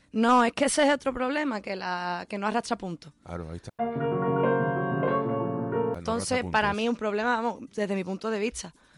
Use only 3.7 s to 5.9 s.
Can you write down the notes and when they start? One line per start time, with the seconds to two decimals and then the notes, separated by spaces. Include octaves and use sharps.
3.79 A#3 F5
3.95 C#3 A#4
4.11 F#3
4.22 A#4
4.27 C#3
4.36 A#4
4.43 A#3 C5
4.60 C#3
4.75 F#3
4.91 C#3
5.03 C5
5.07 A3 C#5
5.23 A#2
5.29 C#5
5.40 F3
5.56 A#2
5.72 A3 A#4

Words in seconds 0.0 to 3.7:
No, es que ese es otro problema, que la que no arrastra puntos. Claro, ahí está.